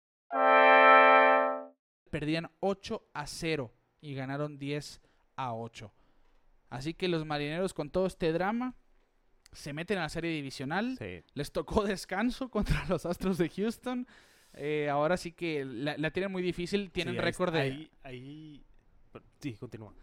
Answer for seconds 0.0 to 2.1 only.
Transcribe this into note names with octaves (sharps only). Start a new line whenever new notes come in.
C4 A4 D5 E5 G5